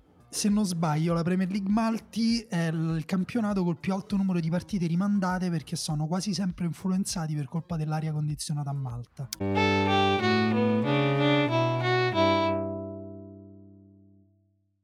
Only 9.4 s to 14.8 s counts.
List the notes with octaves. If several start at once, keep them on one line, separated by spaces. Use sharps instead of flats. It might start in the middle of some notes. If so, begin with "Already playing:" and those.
Already playing: G2
A4
G4
A2 F#4
B3
C#3 D4
D4
B2 E4
F#4
G2 E4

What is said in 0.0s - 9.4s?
Se non sbaglio, la Premier League Malti è il campionato col più alto numero di partite rimandate perché sono quasi sempre influenzati per colpa dell'aria condizionata a Malta.